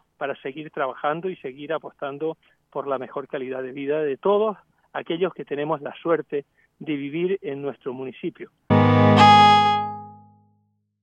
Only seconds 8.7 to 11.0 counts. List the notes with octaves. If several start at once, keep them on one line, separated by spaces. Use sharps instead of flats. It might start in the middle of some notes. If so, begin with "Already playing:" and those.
Already playing: G#2 D#3 G#3 B3
G#4